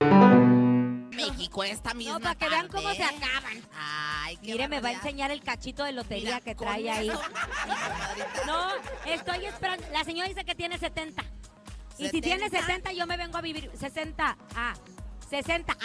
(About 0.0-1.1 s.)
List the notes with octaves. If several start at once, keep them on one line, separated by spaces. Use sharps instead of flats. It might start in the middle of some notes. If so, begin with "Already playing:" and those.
D3
G3
B3
B2